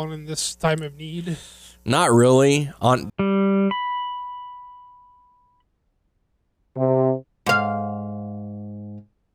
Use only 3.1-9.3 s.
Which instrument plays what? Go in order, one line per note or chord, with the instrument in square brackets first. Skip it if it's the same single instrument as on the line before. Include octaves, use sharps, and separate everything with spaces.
[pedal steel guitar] G3
B5
[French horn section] C3
[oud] G#2 F5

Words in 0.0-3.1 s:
on in this time of need? Not really. On